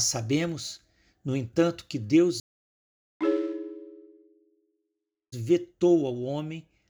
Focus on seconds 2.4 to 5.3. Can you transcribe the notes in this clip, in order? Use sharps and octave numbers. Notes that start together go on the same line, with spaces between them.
D#4 E4 G#4 C#5